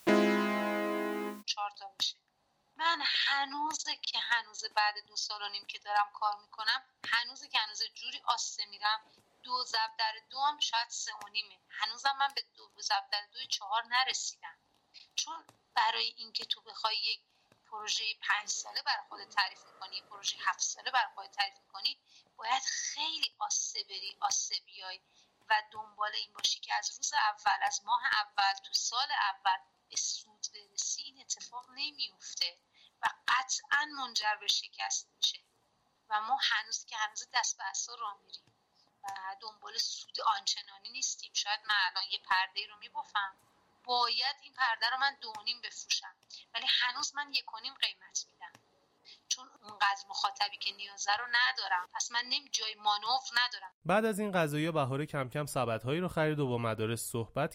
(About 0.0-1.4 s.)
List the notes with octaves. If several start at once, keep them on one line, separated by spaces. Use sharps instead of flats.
G#3 C4 E4 F4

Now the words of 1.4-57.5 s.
چهار تا بشه من هنوز که هنوز بعد دو سال و نیم که دارم کار می‌کنم هنوز که هنوز جوری آسته میرم. دو زب در دو هم شاید سه و نیمه. هنوزم من به دو زب در دوی چهار نرسیدم. چون برای اینکه تو بخوای یک پروژه پنج ساله بر خود تعریف می‌کنی پروژه هفت ساله بر خود تعریف می‌کنی باید خیلی آسته بری آسته بیای. و دنبال این باشی که از روز اول از ماه اول تو سال اول به سود برسی این اتفاق نمیفته و قطعا منجر به شکست میشه. و ما هنوز که هنوز دست به اصلا را میریم و دنبال سود آنچنانی نیستیم. شاید من الان یه پرده رو میبافم. باید این پرده رو من دونیم بفروشم. ولی هنوز من یک قیمت میدم. چون اونقدر مخاطبی که نیازه رو ندارم. پس من نمی جای مانور ندارم. بعد از این قضایی بهاره کم کم سبدهایی رو خرید و با مدارس صحبت